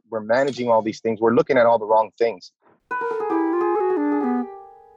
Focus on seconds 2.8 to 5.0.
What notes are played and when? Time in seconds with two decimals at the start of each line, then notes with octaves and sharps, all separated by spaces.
2.91 B4
3.01 A#4
3.11 A4
3.20 G#4
3.30 E4 G4
3.53 F4
3.61 G#4
3.76 A4
3.80 F#4
3.90 G#4
3.97 D4
4.12 G#4
4.20 D4 G4
4.24 B3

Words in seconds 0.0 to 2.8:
we're managing all these things. We're looking at all the wrong things.